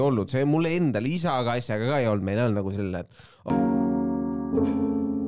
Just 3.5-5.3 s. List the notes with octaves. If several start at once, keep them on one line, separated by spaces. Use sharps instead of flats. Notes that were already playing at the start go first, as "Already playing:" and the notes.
Already playing: D#2 C#3 F#3 A#3
F2 C#3 A3